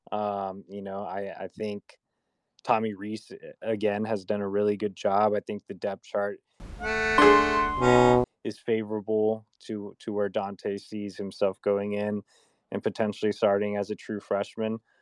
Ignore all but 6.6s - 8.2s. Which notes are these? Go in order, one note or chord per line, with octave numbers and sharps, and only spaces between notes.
A3 F#5
D4 G#4 C6
B2 C#4 D#4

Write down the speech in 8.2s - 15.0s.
is favorable to to where Dante sees himself going in and potentially starting as a true freshman.